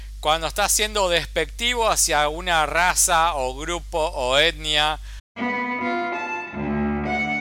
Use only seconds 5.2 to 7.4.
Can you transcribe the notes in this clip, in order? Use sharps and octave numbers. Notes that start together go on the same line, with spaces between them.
B3
F4
A5
D2
F#5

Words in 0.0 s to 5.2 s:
cuando estás siendo despectivo hacia una raza o grupo o etnia